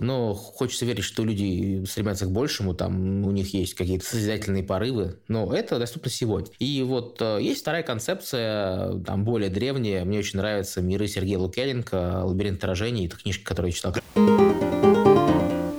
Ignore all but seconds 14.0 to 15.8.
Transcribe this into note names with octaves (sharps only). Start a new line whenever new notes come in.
G#3 A#4
A#4
F2 G4
D#4
F2 D4
D4
G#3 G4
A#4
D3 G4
F4
F2 D#4
D4
F2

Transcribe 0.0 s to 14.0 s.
Но хочется верить, что люди стремятся к большему, там у них есть какие-то созидательные порывы, но это доступно сегодня. И вот э, есть вторая концепция, там более древняя, мне очень нравится «Миры Сергея Лукьяненко «Лабиринт отражений». Это книжка, которую я читал, да.